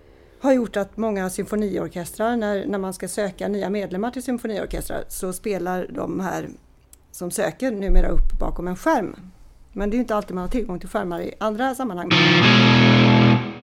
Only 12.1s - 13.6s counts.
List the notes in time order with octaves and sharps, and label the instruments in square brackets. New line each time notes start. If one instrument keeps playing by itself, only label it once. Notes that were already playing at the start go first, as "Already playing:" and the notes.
[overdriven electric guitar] D#3 F3
B2 G#3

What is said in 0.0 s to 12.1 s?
har gjort att många symfoniorkestrar, när, när man ska söka nya medlemmar till symfoniorkestrar, så spelar de här som söker numera upp bakom en skärm men det är inte alltid man har tillgång till skärmar i andra sammanhang.